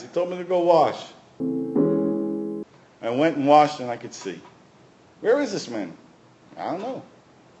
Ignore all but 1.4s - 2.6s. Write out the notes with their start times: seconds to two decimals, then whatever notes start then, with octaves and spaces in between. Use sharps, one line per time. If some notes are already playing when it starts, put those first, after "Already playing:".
Already playing: C#3 E3 A3 C4
1.75 E3 G#3 C#4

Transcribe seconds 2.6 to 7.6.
I went and washed and I could see. Where is this man? I don't know.